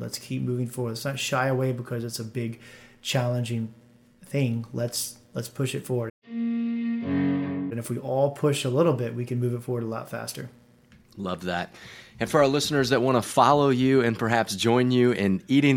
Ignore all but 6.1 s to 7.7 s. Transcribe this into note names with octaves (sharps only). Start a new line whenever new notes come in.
A#3
F#2 C#3